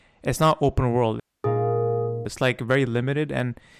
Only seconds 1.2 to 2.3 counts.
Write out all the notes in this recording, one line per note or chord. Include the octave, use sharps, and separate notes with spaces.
A#2 G#3 D#4 G#4 A#4 F5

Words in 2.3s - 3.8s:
It's like very limited, and